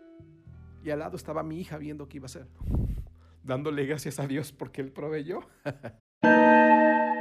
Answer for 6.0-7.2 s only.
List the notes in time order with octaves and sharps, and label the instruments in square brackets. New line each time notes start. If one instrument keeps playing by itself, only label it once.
[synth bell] A#3 B4 G6 [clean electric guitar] D#4 [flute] D#5 [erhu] A5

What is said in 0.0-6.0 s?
Y al lado estaba mi hija viendo qué iba a hacer dándole gracias a Dios porque él proveyó,